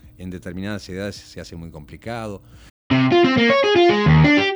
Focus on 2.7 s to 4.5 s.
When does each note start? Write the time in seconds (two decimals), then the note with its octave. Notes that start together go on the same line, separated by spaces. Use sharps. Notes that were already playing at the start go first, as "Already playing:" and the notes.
2.91 C3
3.12 F4
3.24 C4
3.38 A#3
3.50 C#5
3.64 G#4
3.76 F4
3.90 G#3
4.06 D#2
4.24 D4
4.37 G4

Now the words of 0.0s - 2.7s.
en determinadas edades se hace muy complicado.